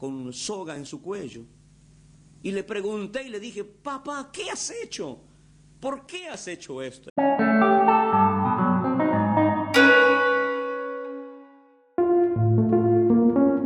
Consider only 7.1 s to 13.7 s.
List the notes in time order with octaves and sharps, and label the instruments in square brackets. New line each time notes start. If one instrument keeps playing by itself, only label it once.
[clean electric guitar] C#4
A3
G4
A4
G2
B2
F#3
C4
D#4
G#2
D#4
[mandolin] C#4 B4
[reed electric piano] F4
A2
A3
F4
A#3
C#4